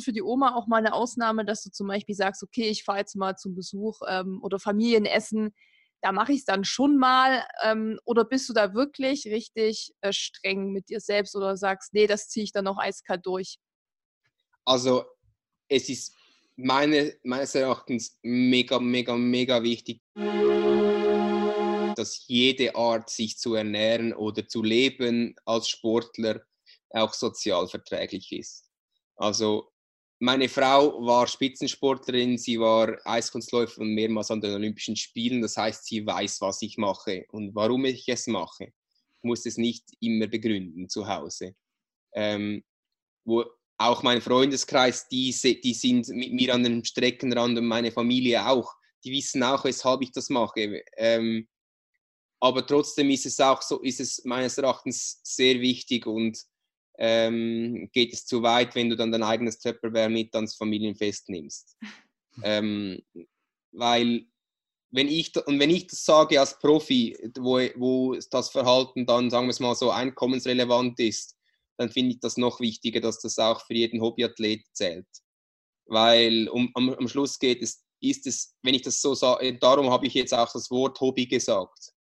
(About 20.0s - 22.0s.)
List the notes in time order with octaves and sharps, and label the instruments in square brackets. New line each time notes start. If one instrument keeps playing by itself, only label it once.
[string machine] G#3 F4 G#4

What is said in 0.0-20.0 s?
für die Oma auch mal eine Ausnahme, dass du zum Beispiel sagst, okay, ich fahre jetzt mal zum Besuch ähm, oder Familienessen, da mache ich es dann schon mal? Ähm, oder bist du da wirklich richtig äh, streng mit dir selbst oder sagst, nee, das ziehe ich dann noch eiskalt durch? Also es ist meine, meines Erachtens mega, mega, mega wichtig,